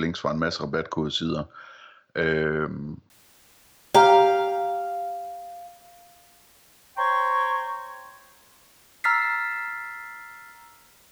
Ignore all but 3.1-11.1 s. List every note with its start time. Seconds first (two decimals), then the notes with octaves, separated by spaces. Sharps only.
3.94 G4 F5 A#5
6.97 C5 C#5 G5 A#5 C6 C#6
9.04 A#5 E6 F6 A6 B6 C7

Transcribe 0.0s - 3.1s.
links fra en masse rabatkodesider. Øh,